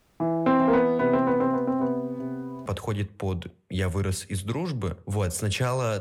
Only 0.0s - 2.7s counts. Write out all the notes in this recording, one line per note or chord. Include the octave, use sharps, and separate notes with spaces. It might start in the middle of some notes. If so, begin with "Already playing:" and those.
E3
C4
E3
A#3
B3
C3 B3
C4
B3
C3 C4
B3
C4
C3 B3
C3